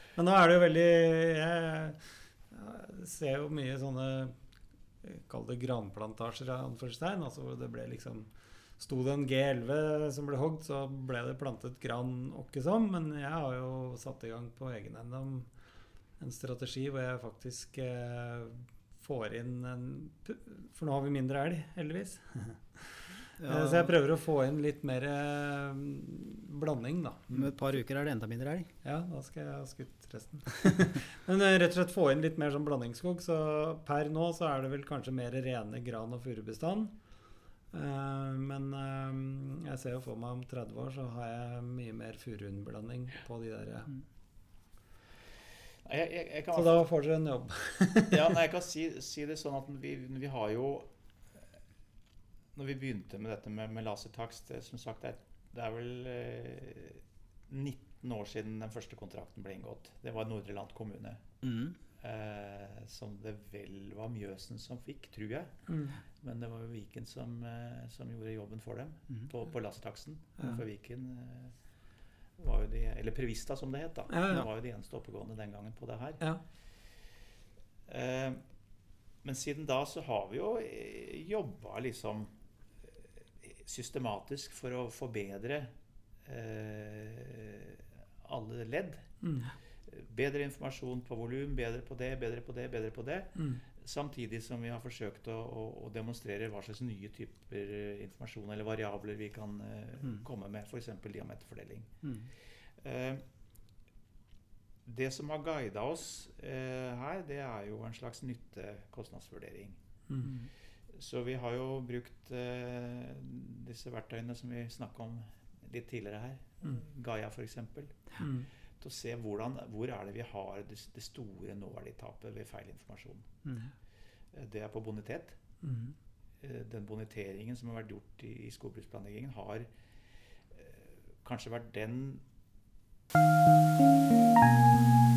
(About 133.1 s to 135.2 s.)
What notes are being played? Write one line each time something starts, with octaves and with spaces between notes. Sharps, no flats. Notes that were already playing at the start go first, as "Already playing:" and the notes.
D#3 F5
D#3
C#4
A#3
A#5
B2 G#5
B2